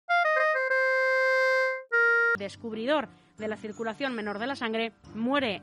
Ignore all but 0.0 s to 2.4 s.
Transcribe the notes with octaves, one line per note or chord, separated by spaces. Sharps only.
F5
D#5
C5
D#5
C5
C5
A#4